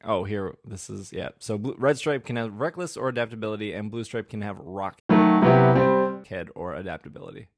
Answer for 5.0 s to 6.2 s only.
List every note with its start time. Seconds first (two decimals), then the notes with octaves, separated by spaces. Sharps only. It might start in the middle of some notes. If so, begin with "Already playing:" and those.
5.09 D#3 F#3 A3
5.42 C3 F#3 B3 E4 G4
5.75 G3 C4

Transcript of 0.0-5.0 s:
Oh, here this is yeah. So blue, red stripe can have reckless or adaptability, and blue stripe can have rock